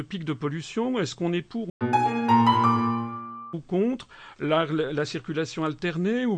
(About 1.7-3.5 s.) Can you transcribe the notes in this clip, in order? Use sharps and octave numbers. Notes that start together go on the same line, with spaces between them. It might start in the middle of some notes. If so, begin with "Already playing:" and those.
B2
G#5
A#3
A#2 A#5
B5
A#2
D6
A#2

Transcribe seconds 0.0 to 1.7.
pic de pollution, est-ce qu'on est pour